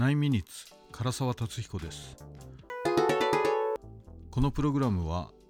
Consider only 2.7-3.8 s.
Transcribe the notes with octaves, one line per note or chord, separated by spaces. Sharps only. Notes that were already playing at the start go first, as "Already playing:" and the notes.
Already playing: B4
F4 G#4
F#4 A4
A4 C#5
B4 D5
G#4 B4
A4 C#5